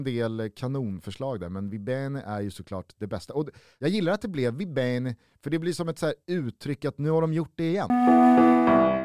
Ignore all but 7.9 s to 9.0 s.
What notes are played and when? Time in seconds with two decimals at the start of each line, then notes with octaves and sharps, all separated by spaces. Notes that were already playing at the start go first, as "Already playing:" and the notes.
Already playing: B3
8.07 E3
8.37 E3
8.67 C2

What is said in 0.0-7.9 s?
en del eh, kanonförslag där, men Vibben är ju såklart det bästa. Och jag gillar att det blev Vibben, för det blir som ett så här uttryck att nu har de gjort det igen.